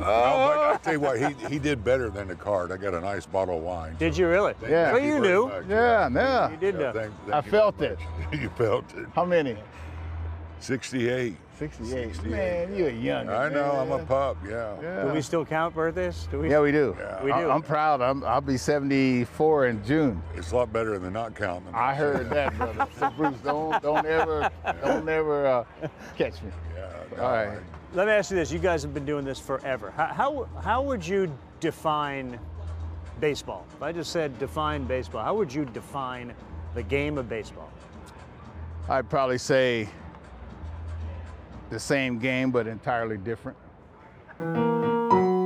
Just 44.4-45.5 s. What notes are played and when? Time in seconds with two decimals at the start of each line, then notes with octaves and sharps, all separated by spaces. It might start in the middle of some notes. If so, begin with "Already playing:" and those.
Already playing: E3
44.55 A#3
44.82 A#3
45.11 F#3 B5